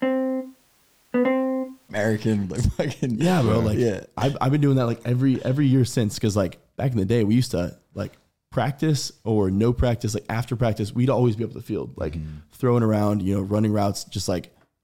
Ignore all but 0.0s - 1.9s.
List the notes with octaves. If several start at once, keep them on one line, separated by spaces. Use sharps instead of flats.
C4
B3
C4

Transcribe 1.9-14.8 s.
American, like fucking Yeah, bro. Like, yeah. I've, I've been doing that like every every year since. Because like back in the day, we used to like practice or no practice. Like after practice, we'd always be up the field, like Mm-hmm. throwing around, you know, running routes, just like